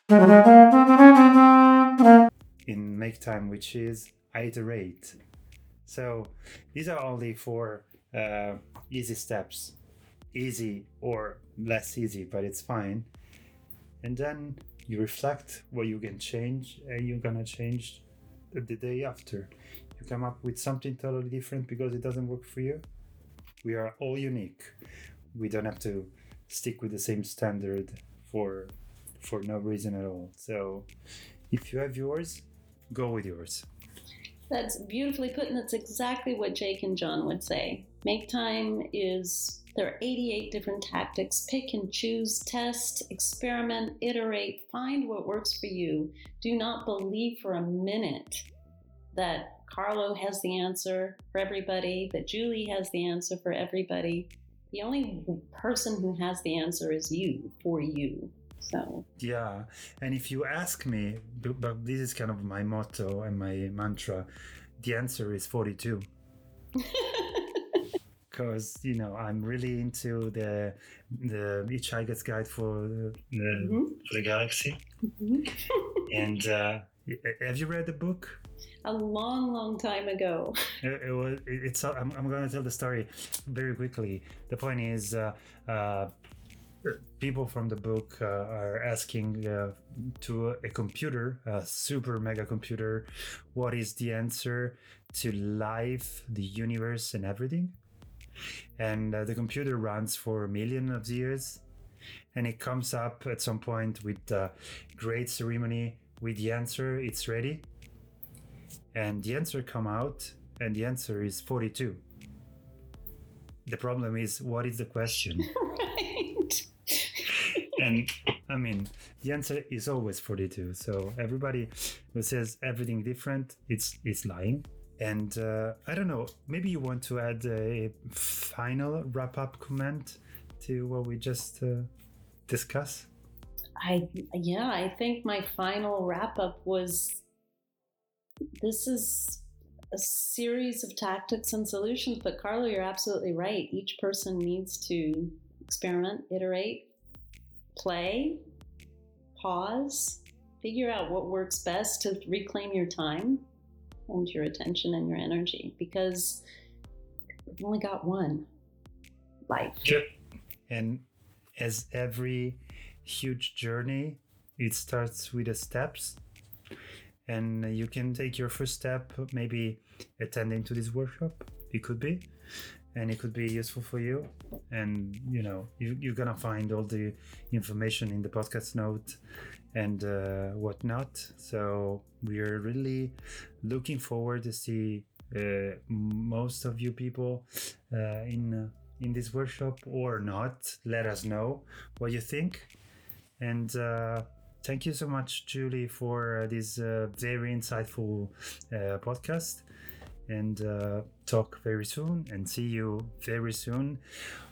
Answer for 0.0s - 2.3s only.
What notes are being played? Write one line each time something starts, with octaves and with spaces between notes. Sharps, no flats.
G#3
F#3
G#3
A#3
C4
C4
C#4
C4
C4
C4
A#3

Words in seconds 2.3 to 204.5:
in make time which is iterate so these are only four uh, easy steps easy or less easy but it's fine and then you reflect what you can change and you're gonna change the, day after you come up with something totally different because it doesn't work for you we are all unique we don't have to stick with the same standard for for no reason at all. So if you have yours, go with yours. That's beautifully put, and that's exactly what Jake and John would say. Make time is there are 88 different tactics. Pick and choose, test, experiment, iterate, find what works for you. Do not believe for a minute that Carlo has the answer for everybody, that Julie has the answer for everybody. The only person who has the answer is you for you. So, Yeah, and if you ask me, but this is kind of my motto and my mantra, the answer is 42. Because you know I'm really into the the Hitchhiker's Guide for the, Mhm. for the Galaxy, and uh, have you read the book? a long, long time ago. It, it was. it- It's. I'm, I'm going to tell the story very quickly. The point is, uh, uh, people from the book uh, are asking uh, to a computer, a super mega computer, what is the answer to life, the universe, and everything. And uh, the computer runs for a million of years, and it comes up at some point with a great ceremony with the answer. It's ready. And the answer come out and the answer is 42 the problem is what is the question? Right. and i mean the answer is always 42 so everybody who says everything different it's it's lying and uh, i don't know maybe you want to add a final wrap up comment to what we just uh, discussed I yeah, I think my final wrap up was this is a series of tactics and solutions, but Carlo, you're absolutely right. Each person needs to experiment, iterate, play, pause, figure out what works best to reclaim your time and your attention and your energy because we've only got one life. And as every huge journey, it starts with the steps. And you can take your first step, maybe attending to this workshop. It could be. And it could be useful for you. And you know, you, you're gonna find all the information in the podcast note and uh, whatnot. So we are really looking forward to see uh, most of you people uh, in uh, in this workshop or not. Let us know what you think. And uh, thank you so much, Julie, for uh, this very insightful podcast. And uh, talk very soon and see you very soon